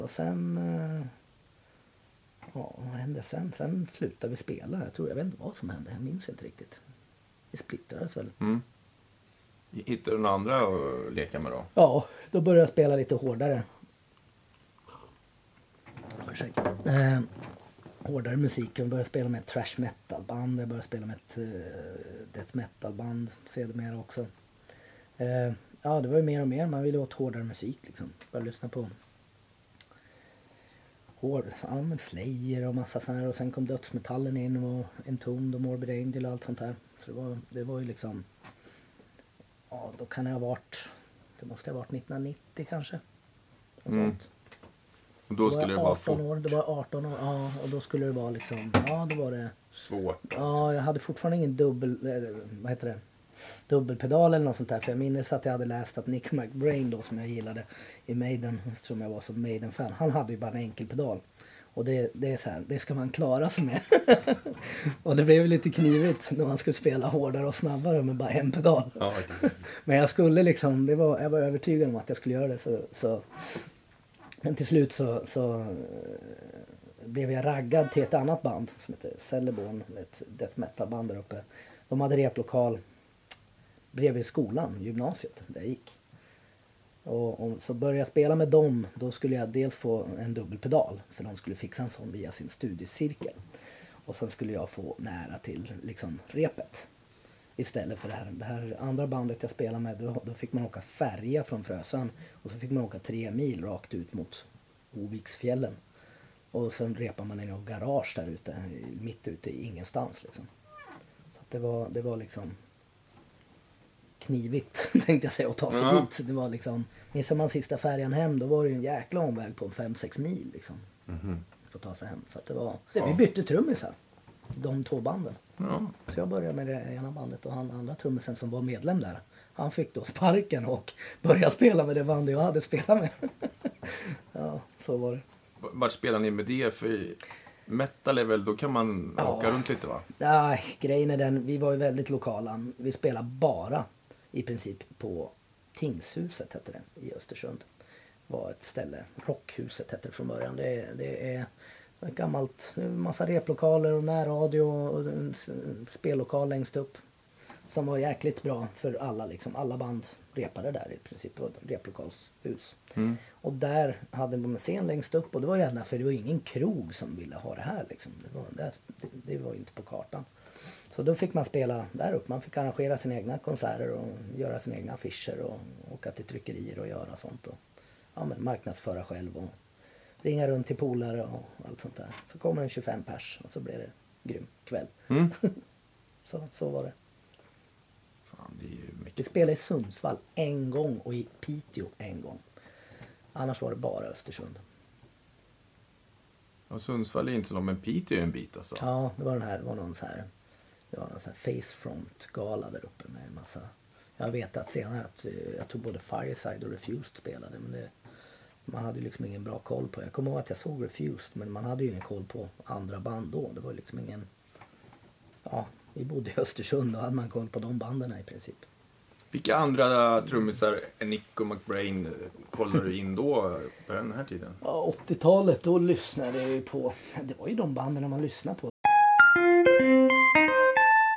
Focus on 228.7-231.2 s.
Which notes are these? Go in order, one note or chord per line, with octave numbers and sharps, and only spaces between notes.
G#5
F6
F4
C5
C4
C6
D#4
C5
A5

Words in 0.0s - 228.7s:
Och sen... Eh, ja, vad hände sen? Sen slutade vi spela. Jag, tror, jag vet inte vad som hände. Jag minns inte riktigt. Vi splittrades väl. Mm. Hittade du några andra att leka med då? Ja, då började jag spela lite hårdare. Ursäkta. Eh, hårdare musik. Jag började spela med ett trash metal band. Jag började spela med ett eh, death metal band sedermera också. Eh, ja, det var ju mer och mer. Man ville åt hårdare musik liksom. Började lyssna på hård, ja, men Slayer och massa sådana här. Och sen kom dödsmetallen in och Entombed och Morbid Angel och allt sånt här. Så det var, det var ju liksom... Ja, då kan det ha varit... Det måste ha varit 1990 kanske. Och Mm. sånt. Och då skulle det var vara 18 fort. år, det var 18 år, ja. Och då skulle det vara liksom, ja då var det, Svårt. ja jag hade fortfarande ingen dubbel, vad heter det, dubbelpedal eller något sånt där. För jag minns att jag hade läst att Nick McBrain då som jag gillade i Maiden, eftersom jag var så Maiden-fan, han hade ju bara en enkel pedal. Och det, det är så här, det ska man klara sig med. och det blev lite knivigt när man skulle spela hårdare och snabbare med bara en pedal. Ja. Men jag skulle liksom, det var, jag var övertygad om att jag skulle göra det. Så, så. Men till slut så, så eh, blev jag raggad till ett annat band som heter Celleborn, ett death metal band där uppe. De hade replokal bredvid skolan, gymnasiet, där jag gick. Och, och så började jag spela med dem. Då skulle jag dels få en dubbelpedal, för de skulle fixa en sån via sin studiecirkel. Och sen skulle jag få nära till liksom repet. Istället för det här, det här andra bandet jag spelade med, då, då fick man åka färja från Frösön. Och så fick man åka tre mil rakt ut mot Oviksfjällen. Och sen repade man i något garage där ute, mitt ute i ingenstans liksom. Så att det var, det var liksom knivigt tänkte jag säga att ta sig Ja. dit. Det var liksom, missade man sista färjan hem då var det ju en jäkla omväg på 5-6 mil liksom. Mhm. För att ta sig hem. Så att det var, Ja. vi bytte trummisar. De två banden. Ja. Så jag började med det ena bandet och han andra trummisen som var medlem där. Han fick då sparken och började spela med det band jag hade spelat med. ja, så var det. Vart spelar ni med det? För metal är väl, då kan man Ja. åka runt lite va? Nej, grejen är den, vi var ju väldigt lokala. Vi spelade bara i princip på Tingshuset hette det i Östersund. var ett ställe. Rockhuset hette det från början. Det, är- det är ett gammalt, massa replokaler och närradio och en spellokal längst upp. Som var jäkligt bra för alla liksom. Alla band repade där i princip på ett replokalshus. Mm. Och där hade de en scen längst upp och det var det enda för det var ingen krog som ville ha det här liksom. Det var, det, det var inte på kartan. Så då fick man spela där uppe. Man fick arrangera sina egna konserter och göra sina egna affischer och åka till tryckerier och göra sånt. Och, ja, men marknadsföra själv och ringa runt till polare och allt sånt där. Så kommer en 25 pers och så blir det grym kväll. Mm. Så, så var det. Fan, det är ju Vi mycket. spelade i Sundsvall en gång och i Piteå en gång. Annars var det bara Östersund. Och Sundsvall är inte så långt, men Piteå är en bit alltså. Ja, det var den här, det var någon så här, det var någon så här Facefront-gala där uppe med en massa. Jag vet att senare att vi, jag tror både Fireside och Refused spelade men det, man hade ju liksom ingen bra koll på. Jag kommer ihåg att jag såg Refused men man hade ju ingen koll på andra band då. Det var liksom ingen, ja, vi bodde i Östersund och hade man koll på de banden i princip. Vilka andra trummisar än Nico McBrain eh, kollar du in då på den här tiden? Ja, 80-talet då lyssnade jag ju på, det var ju de banden man lyssnade på.